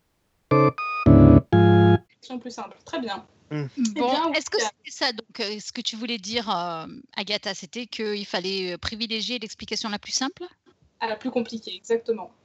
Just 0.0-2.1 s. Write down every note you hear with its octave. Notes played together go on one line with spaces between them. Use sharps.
C#3 D#4 A4 C5 D6
D#6
D2 G#2 C#3 B3 D4 E4
G#2 F3 F4 G#5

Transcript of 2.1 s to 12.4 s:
Une plus simple. Très bien. Bon, bien, est-ce que c'était ça donc euh, ce que tu voulais dire, euh, Agatha C'était qu'il fallait euh, privilégier l'explication la plus simple? À la plus compliquée, exactement.